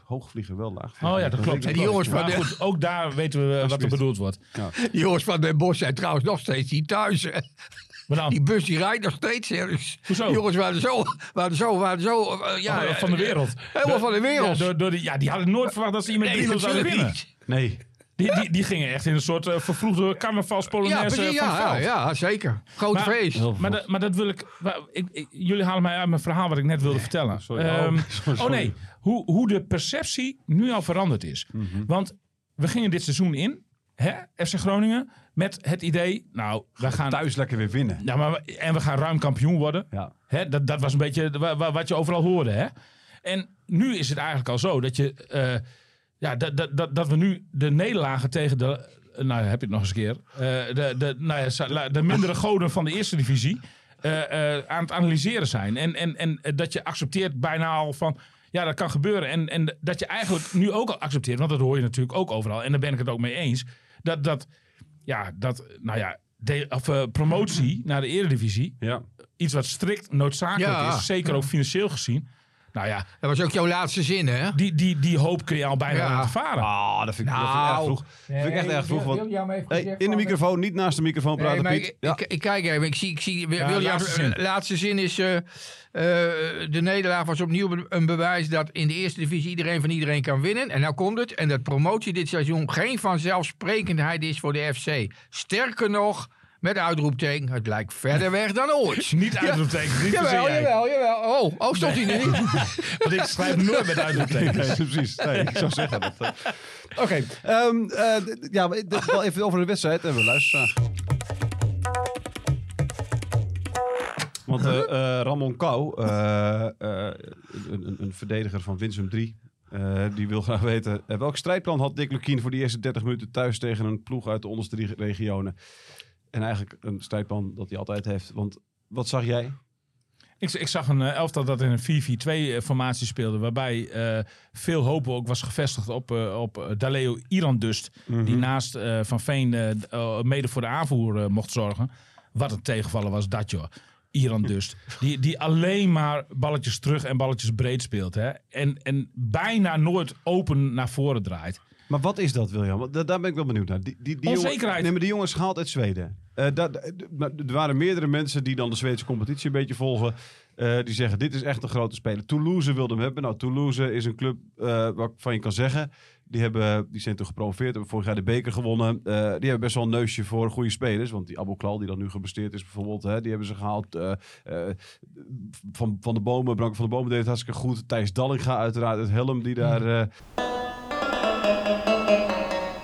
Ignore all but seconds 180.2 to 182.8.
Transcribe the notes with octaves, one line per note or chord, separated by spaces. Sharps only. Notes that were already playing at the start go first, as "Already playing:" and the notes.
B3
D4
C#4
B3
A3
G#3
G#3
A3
G#3
F#3
F#3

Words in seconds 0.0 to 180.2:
Hoogvlieger wel laagvlieger. Oh ja, dat klopt. En die jongens van goed, ook daar weten we wat er bedoeld wordt. Die jongens van Den Bosch zijn trouwens nog steeds niet thuis. Hè. Maar dan, Die bus die rijdt nog steeds. Dus Hoezo? Die jongens waren zo, waren zo, waren zo eh, ja, Oh, van de wereld. Helemaal van de wereld. Ja, door, door die, ja, die hadden nooit verwacht dat ze iemand Nee, 3-0 zouden natuurlijk winnen. niet. Nee. Die, die, die gingen echt in een soort uh, vervloegde Ja, carnavalspolonaise ja, veld. ja, ja, zeker. Groot Maar- feest. Maar, dat- maar dat wil ik, waar- ik, ik- Jullie halen mij uit mijn verhaal wat ik net wilde vertellen. sorry. Ehm, Oh, oh, nee, hoe, hoe de perceptie nu al veranderd is. Mhm. Want we gingen dit seizoen in, hè, FC Groningen, met het idee, nou, we gaan Thuis lekker weer winnen. Ja, maar, we- en we gaan ruim kampioen worden. Ja. Hè, dat, dat was een beetje wa- wa- wat je overal hoorde. Hè? En nu is het eigenlijk al zo dat, je, eh, ja, dat, dat, dat, dat we nu de nederlagen tegen de. Nou, heb je het nog eens een keer. eh, de, de, nou ja, de mindere goden van de eerste divisie. eh, eh, aan het analyseren zijn. En, en, en dat je accepteert bijna al van. Ja, dat kan gebeuren. En, en dat je eigenlijk nu ook al accepteert. Want dat hoor je natuurlijk ook overal. En daar ben ik het ook mee eens. Dat, dat ja, dat, nou ja, de, of, promotie naar de eredivisie Ja. iets wat strikt noodzakelijk Ja. is. Zeker ook financieel gezien. Nou ja, Dat was ook jouw laatste zin, hè? die, die, die hoop kun je al bijna Ja. varen. Ah, dat vind ik, dat vind ik Nou. erg vroeg. Dat vind ik echt erg vroeg. Want, hey, in de microfoon, niet naast de microfoon Nee, praten, Piet. ik, Ja. ik, ik kijk even. Ik zie, ik zie William, laatste zin. laatste zin is... eh, eh, de nederlaag was opnieuw een bewijs dat in de eerste divisie iedereen van iedereen kan winnen. En nou komt het. En dat promotie dit seizoen geen vanzelfsprekendheid is voor de FC. Sterker nog, met uitroepteken, het lijkt verder weg dan ooit. Niet uitroeptekens, niet Jawel, jawel, jawel. Oh, oh stond hij er niet? Want ik schrijf nooit met uitroeptekens. Nee, precies. Nee, ik zou zeggen dat. eh. Oké, ehm, eh, d- ja, wel even over de wedstrijd en we luisteren. Want eh, eh, Ramon Kou, eh, eh, een, een, een verdediger van Winsum 3, eh, die wil graag weten welk strijdplan had Dick Lukien voor die eerste 30 minuten thuis tegen een ploeg uit de onderste drie regionen. En eigenlijk een strijdplan dat hij altijd heeft. Want wat zag jij? Ik, ik zag een eh, elftal dat in een 4-4-2-formatie speelde. Waarbij eh, veel hoop ook was gevestigd op, eh, op eh, Daleo Irandust. Die naast eh, Van Veen eh, eh, mede voor de aanvoer eh, mocht zorgen. Wat een tegenvaller was dat, joh. Irandust. Die, die alleen maar balletjes terug en balletjes breed speelt. Hè? En, en bijna nooit open naar voren draait. Maar wat is dat, William? Daar ben ik wel benieuwd naar. Die, die, die Onzekerheid. Jongen, nee, maar die jongens gehaald uit Zweden. Eh, maar er waren meerdere mensen die dan de Zweedse competitie een beetje volgen. eh, die zeggen, dit is echt een grote speler. Toulouse wilde hem hebben. Nou, Toulouse is een club eh waarvan je kan zeggen... Die, hebben, die zijn toen gepromoveerd, hebben vorig jaar de beker gewonnen. Eh, die hebben best wel een neusje voor goede spelers. Want die Abu Klal, die dan nu gepresteerd is bijvoorbeeld... Hè, die hebben ze gehaald. eh, eh, van, van de Bomen, Branko van de Bomen deed het hartstikke goed. Thijs Dallinga uiteraard, het Helm die daar eh,